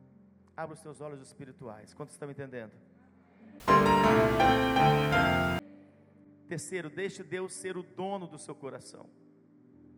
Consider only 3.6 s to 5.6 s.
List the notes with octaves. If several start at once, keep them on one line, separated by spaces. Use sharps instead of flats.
D2 D3 G3 A#3 C6
A#5
C2 A#2 A3
A#2 A3 C4 G5
D2 D3 A3 C4 G5
F2 C3 F3 A#3 F5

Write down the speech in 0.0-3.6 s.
Abra os teus olhos espirituais. Quantos estão entendendo?